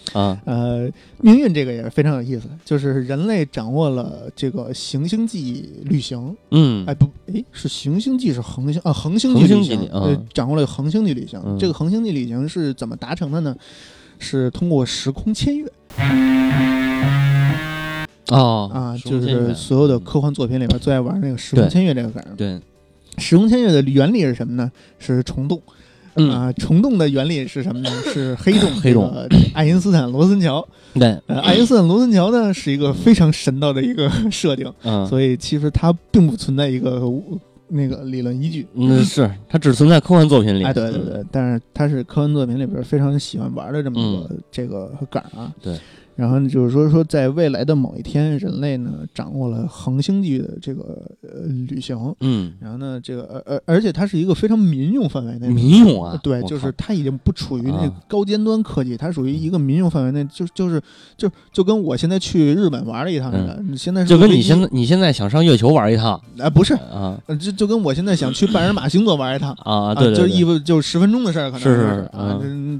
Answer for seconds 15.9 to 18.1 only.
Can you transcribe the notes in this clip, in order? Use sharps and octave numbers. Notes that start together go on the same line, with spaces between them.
C#3
C3
C#3
C3
C#3
D#3